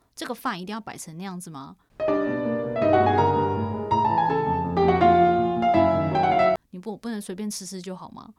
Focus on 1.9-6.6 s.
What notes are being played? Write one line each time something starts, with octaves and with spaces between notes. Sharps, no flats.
D#5
G3 D4 D5
B2
A#3
B2
E5
G2 D#4 D#5
F#4 F#5
G2
G#4 G#5
D3 A#4 A#5
G2
A2
G#3
A2 A#5
E3 A5
G#5
C#3 A4 A5
F2
F2
G4 G5
F2
F#4 F#5
A#2 F4 F5
F3
A#2
A#2
F5
F#2 E4 E5
D#3
F#3 G5
F#5
F#3 F5
E5